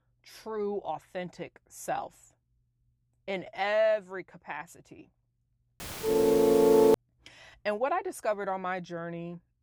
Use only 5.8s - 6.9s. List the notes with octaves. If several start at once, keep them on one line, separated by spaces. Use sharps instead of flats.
F3 A#3 C#4 A4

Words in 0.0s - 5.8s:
true, authentic self in every capacity.